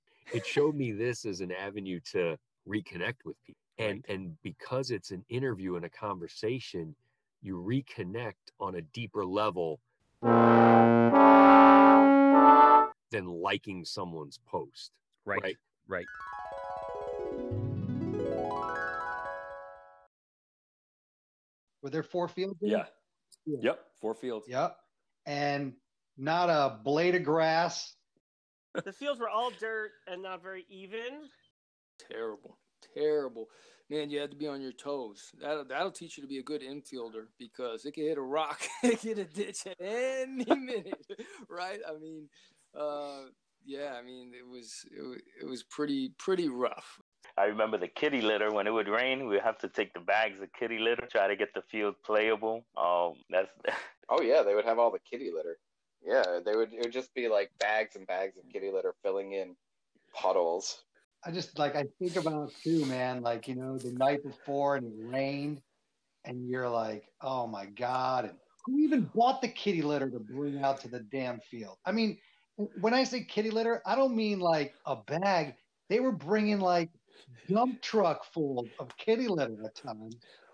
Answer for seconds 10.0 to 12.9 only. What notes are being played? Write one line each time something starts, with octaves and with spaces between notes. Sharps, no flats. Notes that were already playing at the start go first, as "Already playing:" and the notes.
A1 F2 A#2 C4
C2 G3 A3 C#4
B2 D4 A4